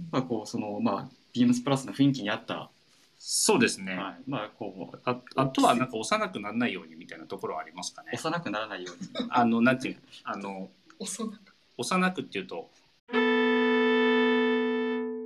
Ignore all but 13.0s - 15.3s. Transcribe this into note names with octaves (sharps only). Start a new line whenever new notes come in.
B3 A4